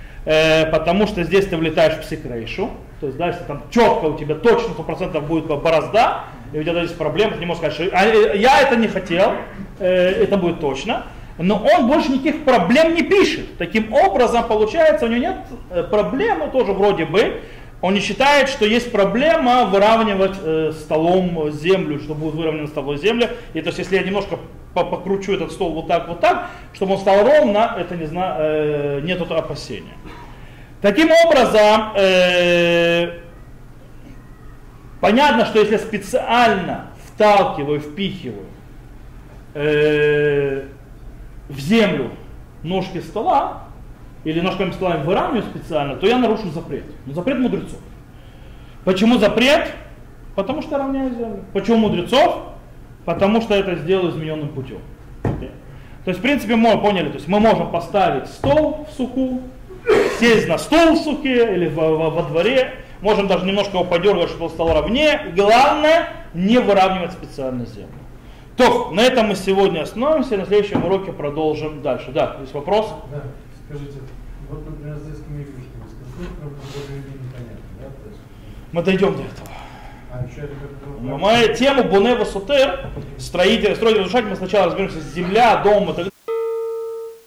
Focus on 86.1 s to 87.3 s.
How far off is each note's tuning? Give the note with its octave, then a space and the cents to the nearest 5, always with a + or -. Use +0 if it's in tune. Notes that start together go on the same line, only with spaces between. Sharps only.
A#4 -45 D#6 -20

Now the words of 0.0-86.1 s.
э, потому что здесь ты влетаешь в секрейшу, то есть дальше там четко у тебя точно 100% будет борозда, и у тебя здесь проблемы, ты не можешь сказать, что «А, я это не хотел, это будет точно, но он больше никаких проблем не пишет. Таким образом, получается, у него нет э, проблемы тоже вроде бы. Он не считает, что есть проблема выравнивать э, столом землю, что будет выровнена столом земля. И то есть, если я немножко покручу этот стол вот так, вот так, чтобы он стал ровно, это не знаю, э, нет этого опасения. Таким образом, э, понятно, что если специально вталкиваю, впихиваю э, в землю ножки стола, или ножками стола выравниваю специально, то я нарушу запрет. Но запрет мудрецов. Почему запрет? Потому что равняю землю. Почему мудрецов? Потому что это сделаю измененным путем. То есть, в принципе, мы поняли, то есть мы можем поставить стол в суку, сесть на стол в суке или во, во, во дворе, можем даже немножко его подергать, чтобы он стал ровнее. Главное, не выравнивать специально землю. То, на этом мы сегодня остановимся, на следующем уроке продолжим дальше. Да, есть вопрос? Да, скажите, вот, например, с детскими игрушками, с конструктором более непонятно, да? То есть, Мы дойдем до этого. а еще это как бы... Мы тему Бунева Сутер, строитель, строитель разрушать, мы сначала разберемся с земля, дом и так